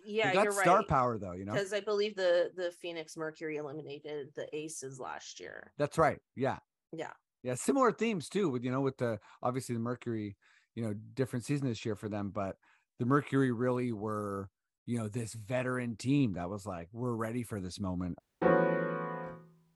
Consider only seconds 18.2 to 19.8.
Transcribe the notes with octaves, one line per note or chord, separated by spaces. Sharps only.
E3 F3 A3 B3 C#4 F#4